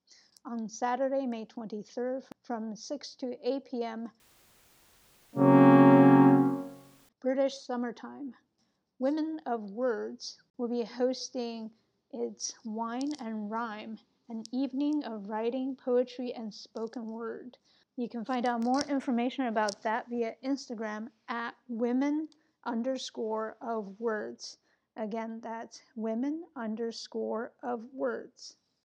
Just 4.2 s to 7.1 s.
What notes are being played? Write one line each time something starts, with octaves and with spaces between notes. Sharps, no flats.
C#3 F#3 A#3 C4 C#4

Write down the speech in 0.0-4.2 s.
On Saturday, May 23rd, from 6 to 8 p.m.